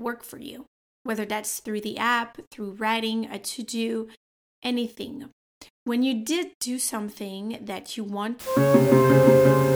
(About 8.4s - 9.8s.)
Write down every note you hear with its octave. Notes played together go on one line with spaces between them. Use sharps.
C5
C#3 C#5
C3
C#5
C3 C5
C#3
C3
C#3